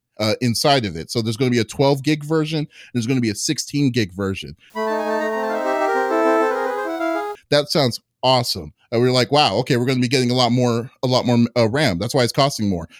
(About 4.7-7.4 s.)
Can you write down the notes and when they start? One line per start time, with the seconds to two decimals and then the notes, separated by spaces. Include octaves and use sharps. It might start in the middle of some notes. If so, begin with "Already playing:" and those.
4.76 A3 B5
4.87 D#4 A5
4.98 G#5
5.05 A3 A5
5.20 A3 A#5
5.32 C4 A#5
5.42 A5
5.49 D#4 E5 F5
5.65 G4 E5
5.80 G4
5.88 A#4
5.95 C4
6.10 E4 A4
6.25 C4
6.40 C4
6.50 B4
6.54 G#4 A#4
6.65 G#4 B4
6.77 C5
6.85 E4 F#5
6.99 E4 F5
7.15 G#4